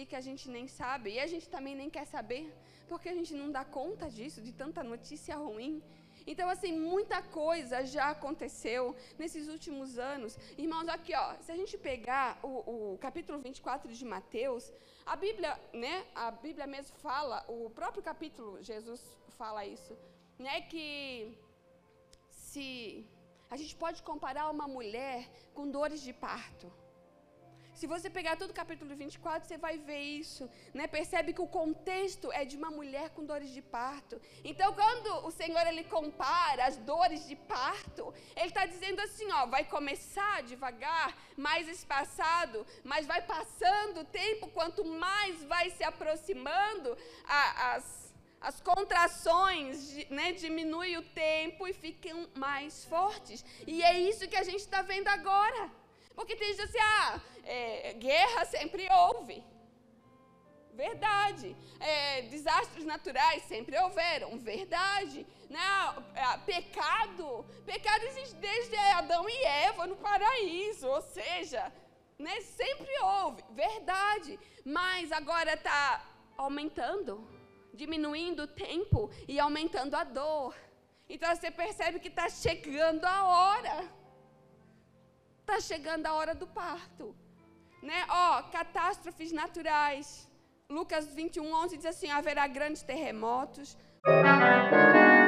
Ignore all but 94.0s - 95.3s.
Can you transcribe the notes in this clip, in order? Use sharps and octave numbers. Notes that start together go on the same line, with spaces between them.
F2 C3 D#3 C#5 D#5 D#6
C3 F3 C#4
C3 G3 B3
D3 D#3 G#3 D4 F4 C#5
G#3 A#3 B3 D4 D#4 F#4